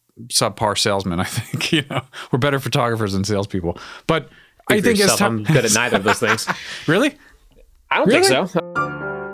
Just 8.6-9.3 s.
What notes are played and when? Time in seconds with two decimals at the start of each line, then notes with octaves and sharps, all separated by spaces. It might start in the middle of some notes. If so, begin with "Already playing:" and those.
Already playing: F3
8.75 D2 D6 F6
9.01 G3